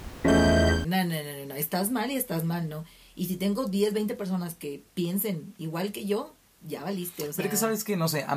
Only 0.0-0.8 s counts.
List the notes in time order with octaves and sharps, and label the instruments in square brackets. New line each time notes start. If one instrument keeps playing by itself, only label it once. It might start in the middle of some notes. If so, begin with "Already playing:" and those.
[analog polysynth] E2 G6 [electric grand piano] F3 A3 [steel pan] C#4 [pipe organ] D#5 E5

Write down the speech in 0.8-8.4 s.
no, no, no, no, no, estás mal y estás mal, ¿no? Y si tengo 10, 20 personas que piensen igual que yo, ya valiste. O sea, Pero que sabes que, no sé, a